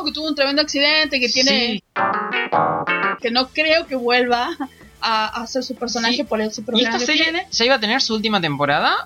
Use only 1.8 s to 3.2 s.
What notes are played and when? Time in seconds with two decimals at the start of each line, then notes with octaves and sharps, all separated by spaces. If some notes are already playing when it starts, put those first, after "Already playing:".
1.96 A2 C3 F#3 G3 D4
2.13 F#3 G#3 A3
2.32 B3 F#4 G#4 A#4
2.52 E2 G#2 B2 D3 D#3
2.87 F3 C#4 D#4 A4 C#5
3.03 G3 A#3 F#4 C#5